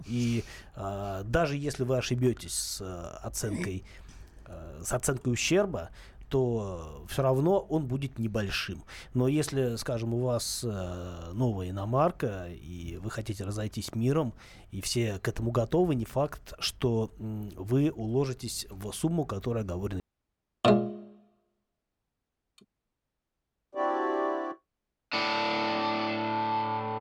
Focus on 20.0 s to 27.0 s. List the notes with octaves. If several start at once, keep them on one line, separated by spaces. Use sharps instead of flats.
A#2 G#3
C4 D4 E4 F#4 G4 D5
A2 D4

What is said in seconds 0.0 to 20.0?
И а, даже если вы ошибетесь с э, оценкой, э, с оценкой ущерба, то все равно он будет небольшим. Но если, скажем, у вас э, новая иномарка, и вы хотите разойтись миром, и все к этому готовы, не факт, что м, вы уложитесь в сумму, которая оговорена